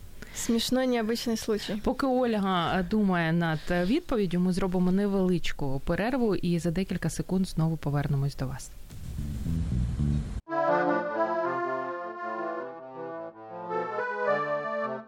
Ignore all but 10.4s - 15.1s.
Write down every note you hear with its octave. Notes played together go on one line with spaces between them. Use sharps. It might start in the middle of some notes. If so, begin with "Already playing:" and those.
D3 E4
F3 D4
A2 D4
A2
E4
F3
C3 F4
C3
F3
A2
A2
E3
C3
C3
E3
A2
A2
F3
B2 A4
G#3
B4
G#3
D3 D5
A3
A3
C3